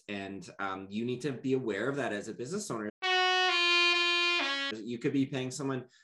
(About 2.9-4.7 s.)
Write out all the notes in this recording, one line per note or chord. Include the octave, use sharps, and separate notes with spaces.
F#4
F4
F4
C#4